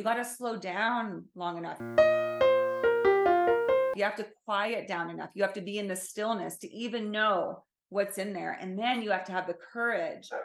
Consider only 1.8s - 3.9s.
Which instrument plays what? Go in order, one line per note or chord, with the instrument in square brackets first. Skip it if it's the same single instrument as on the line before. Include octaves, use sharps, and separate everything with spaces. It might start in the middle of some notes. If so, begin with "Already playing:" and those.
Already playing: [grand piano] A#2
D#5
C5
A#4
G4
F4
A#4
C5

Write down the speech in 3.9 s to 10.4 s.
You have to quiet down enough. You have to be in the stillness to even know what's in there. And then you have to have the courage